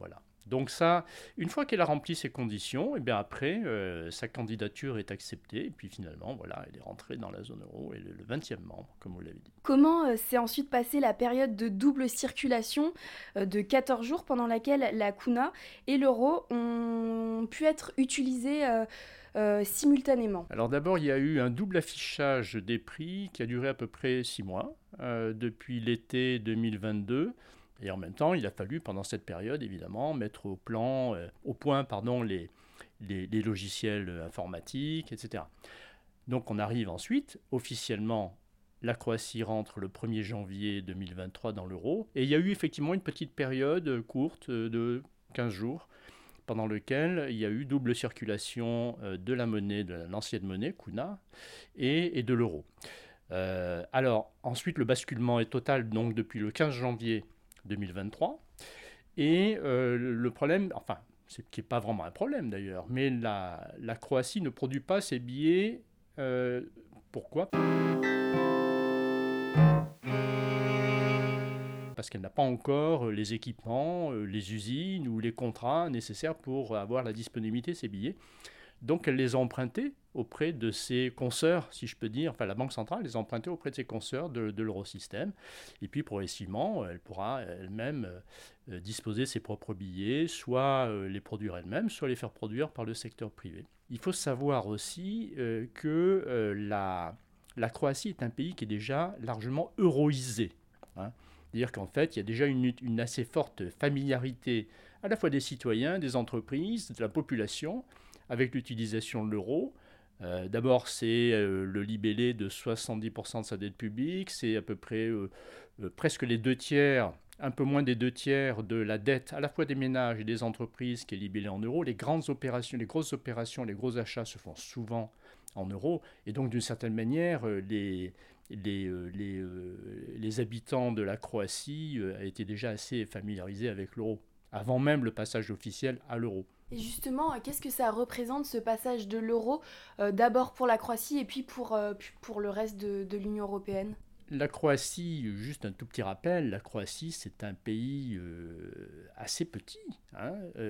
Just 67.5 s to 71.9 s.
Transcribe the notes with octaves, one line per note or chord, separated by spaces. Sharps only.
C3 E3 G3 G#3 D#4
A4 G6 A#6 B6
F3 E4
A1 D#3
C3 G#3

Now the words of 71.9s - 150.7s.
Parce qu'elle n'a pas encore les équipements, euh, les usines ou les contrats nécessaires pour avoir la disponibilité de ces billets. Donc elle les a empruntés auprès de ses consoeurs, si je peux dire, enfin la Banque centrale les a empruntés auprès de ses consoeurs de, l'eurosystème. Et puis progressivement, elle pourra elle-même euh, euh, disposer ses propres billets, soit euh, les produire elle-même, soit les faire produire par le secteur privé. Il faut savoir aussi que la, Croatie est un pays qui est déjà largement euroisé. Hein. C'est-à-dire qu'en fait, il y a déjà une, une assez forte familiarité à la fois des citoyens, des entreprises, de la population avec l'utilisation de l'euro. Euh, d'abord, c'est euh, le libellé de 70% de sa dette publique, c'est à peu près euh, presque les deux tiers, un peu moins des deux tiers de la dette à la fois des ménages et des entreprises qui est libellée en euros. Les grandes opérations, les grosses opérations, les gros achats se font souvent en euros, et donc d'une certaine manière, les, les, les, les habitants de la Croatie étaient déjà assez familiarisés avec l'euro, avant même le passage officiel à l'euro. Et justement, euh, qu'est-ce que ça représente ce passage de l'euro, euh, d'abord pour la Croatie et puis pour, euh, le reste de, l'Union européenne? La Croatie, juste un tout petit rappel, la Croatie c'est un pays assez petit. Hein.